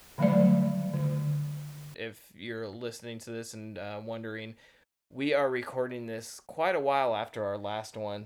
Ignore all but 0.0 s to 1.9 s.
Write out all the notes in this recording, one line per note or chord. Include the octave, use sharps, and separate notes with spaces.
D3 D#3 F#3 G3 A3 D5
D3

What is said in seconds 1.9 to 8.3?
if you're listening to this and uh, wondering we are recording this quite a while after our last one,